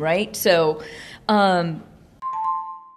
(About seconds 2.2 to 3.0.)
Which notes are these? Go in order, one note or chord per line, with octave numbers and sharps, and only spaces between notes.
C6
A5
C6